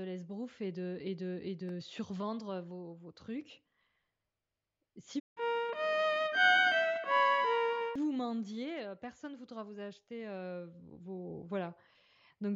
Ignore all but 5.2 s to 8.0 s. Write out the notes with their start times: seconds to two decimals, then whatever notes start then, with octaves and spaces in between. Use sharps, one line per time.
5.39 A#4
5.76 D#5
6.35 F#5 G6
6.75 E5
7.07 C#5 B5
7.47 A#4